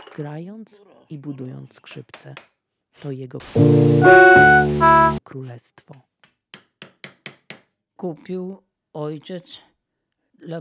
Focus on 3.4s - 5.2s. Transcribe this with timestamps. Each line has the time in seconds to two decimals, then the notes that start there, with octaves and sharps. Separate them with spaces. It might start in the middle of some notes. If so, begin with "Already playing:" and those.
3.55 A#2 D3
4.04 F4 F#4 C#5 F#5
4.35 D2
4.81 E4